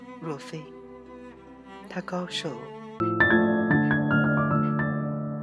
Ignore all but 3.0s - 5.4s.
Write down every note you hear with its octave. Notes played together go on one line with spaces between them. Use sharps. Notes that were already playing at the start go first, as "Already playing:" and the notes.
Already playing: A2 F3 A3 E6
A6
A2 F3 A3 G#6
D3 A3 A6
G#6
D3 A3 F6
F6
D6
D3 F3 A3 E6
A6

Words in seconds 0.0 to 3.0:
若飞。他高瘦，